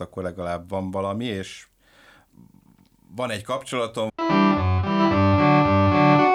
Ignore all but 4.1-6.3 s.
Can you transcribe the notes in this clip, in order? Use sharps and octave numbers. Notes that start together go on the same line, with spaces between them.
E4
E3 G3 D4
F#2
E3 G3
E4
G2 D4
D3 F#3
G2
D3 F#3
F#4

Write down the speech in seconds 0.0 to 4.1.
akkor legalább van valami, és van egy kapcsolatom,